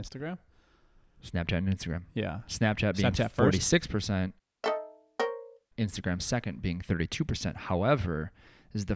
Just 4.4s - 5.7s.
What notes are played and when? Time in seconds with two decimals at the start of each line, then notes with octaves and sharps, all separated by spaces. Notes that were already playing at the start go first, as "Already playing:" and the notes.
4.64 D#4 A4 E5
5.20 A#4 C5 C#5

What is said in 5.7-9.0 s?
Instagram second being thirty two percent. However, this is the